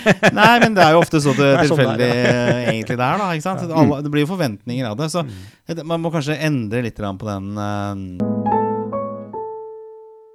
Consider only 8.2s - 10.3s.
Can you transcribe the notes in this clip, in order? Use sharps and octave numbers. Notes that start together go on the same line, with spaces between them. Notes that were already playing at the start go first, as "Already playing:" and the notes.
Already playing: A2 G#3 B3
G#5
A4 A5
C#5 C#6
A4 A5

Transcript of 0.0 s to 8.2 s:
Nei, men det er jo ofte så det Det er sånn tilfeldig det eh, egentlig der, da. Ikke sant? Alle, det blir jo forventninger av det. Så det- man må kanskje endre litt på den,